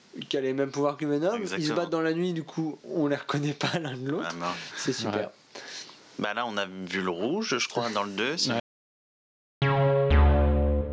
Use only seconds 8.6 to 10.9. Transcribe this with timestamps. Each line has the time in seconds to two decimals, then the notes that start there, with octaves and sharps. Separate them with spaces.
9.62 C#3
10.10 D2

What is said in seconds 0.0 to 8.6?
qui a les mêmes pouvoirs que Venom, ils se battent dans la nuit du coup on les reconnaît pas l'un de l'autre, Ah, c'est super. Ouais. Bah là, on a vu le rouge, je crois, dans le 2, si Ouais.